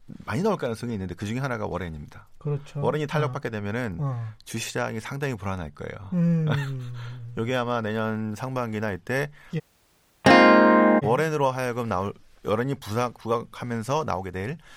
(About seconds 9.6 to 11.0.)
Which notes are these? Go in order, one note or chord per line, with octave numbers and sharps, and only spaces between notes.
G#3 A#3 C4 D#4 F4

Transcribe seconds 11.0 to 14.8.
워렌으로 하여금 나올 여론이 부각, 부각하면서 나오게 될